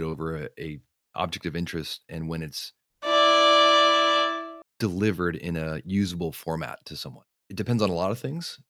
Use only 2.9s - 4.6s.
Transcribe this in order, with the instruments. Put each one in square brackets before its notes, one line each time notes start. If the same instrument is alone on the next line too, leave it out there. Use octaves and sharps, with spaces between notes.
[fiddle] E4 D5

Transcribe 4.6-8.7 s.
delivered in a usable format to someone. It depends on a lot of things.